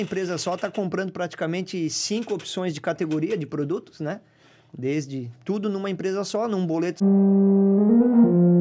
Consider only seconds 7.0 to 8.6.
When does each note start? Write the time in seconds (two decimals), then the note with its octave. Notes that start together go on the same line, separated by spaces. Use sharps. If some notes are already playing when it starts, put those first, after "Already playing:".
Already playing: G3
7.78 G#3
7.89 A#3
8.00 B3
8.13 A#3
8.24 F3